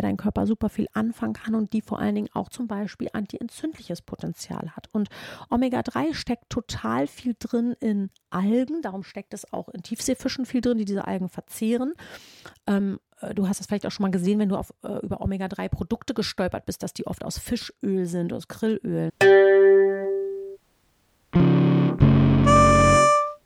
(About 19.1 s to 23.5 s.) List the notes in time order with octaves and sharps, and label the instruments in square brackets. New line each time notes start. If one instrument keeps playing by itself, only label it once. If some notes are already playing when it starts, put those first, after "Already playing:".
[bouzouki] G3
[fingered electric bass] C#3 F3
F#1 C#3 A3
[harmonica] D5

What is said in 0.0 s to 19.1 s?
dein Körper super viel anfangen kann und die vor allen Dingen auch zum Beispiel antientzündliches Potenzial hat. Und Omega-3 steckt total viel drin in Algen, darum steckt es auch in Tiefseefischen viel drin, die diese Algen verzehren. Ähm, äh, du hast es vielleicht auch schon mal gesehen, wenn du auf, äh, über Omega-3-Produkte gestolpert bist, dass die oft aus Fischöl sind, aus Grillöl.